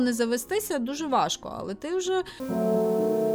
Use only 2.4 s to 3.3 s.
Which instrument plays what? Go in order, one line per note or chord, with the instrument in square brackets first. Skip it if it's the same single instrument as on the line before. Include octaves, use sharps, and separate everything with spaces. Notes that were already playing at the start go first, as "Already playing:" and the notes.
Already playing: [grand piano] C4
[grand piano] F#3 [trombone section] A3
[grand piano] F#3
D#3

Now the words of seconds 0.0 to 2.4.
не завестися, дуже важко. Але ти вже